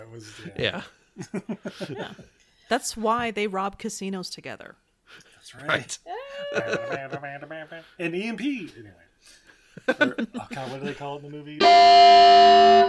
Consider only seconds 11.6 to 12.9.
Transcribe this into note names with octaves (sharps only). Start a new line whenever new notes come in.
G4 F5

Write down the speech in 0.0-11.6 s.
It was yeah. Yeah. That's why they rob casinos together. That's right. and EMP. Anyway. Or, oh god, what do they call it in the movie?